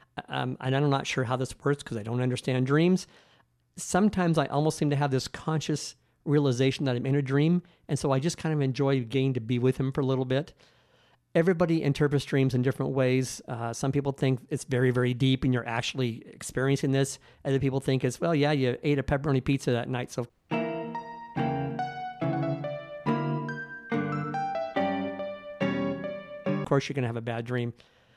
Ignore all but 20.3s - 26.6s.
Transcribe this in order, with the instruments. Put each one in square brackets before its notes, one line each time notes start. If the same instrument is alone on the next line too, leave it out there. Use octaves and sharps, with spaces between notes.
[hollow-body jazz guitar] E3 A#3 E4 [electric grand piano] A#5
[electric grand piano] A#5
[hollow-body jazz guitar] E2 C#3 E3 A#3 E4 [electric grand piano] G5
[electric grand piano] F#5
[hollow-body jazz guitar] D2 C#3 E3 [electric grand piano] E5
[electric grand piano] F#5
E5
D5
[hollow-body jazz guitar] D2 D3 A#3 E4 [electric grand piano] B5
[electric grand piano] G6
[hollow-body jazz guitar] G2 D3 A#3 [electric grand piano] F#6
[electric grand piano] E6
G5
E5
[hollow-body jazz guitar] G2 F#3 C#4 G4 [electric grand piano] D5
[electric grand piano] D5
[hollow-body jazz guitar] E2 B2 G3 C#4 [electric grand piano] C#5
[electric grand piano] D5
[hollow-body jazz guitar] D3 G3 [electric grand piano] C#5